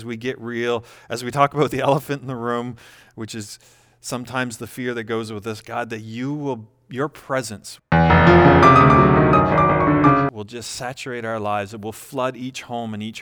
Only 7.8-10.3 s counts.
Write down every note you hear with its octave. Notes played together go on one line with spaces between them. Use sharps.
E2
F1
F3
C#3
C3 D6
D2 D#6
D6
F#3
D#3
F#2 D#6
G#1
D6
G#1
C#6
D3
C#3 D6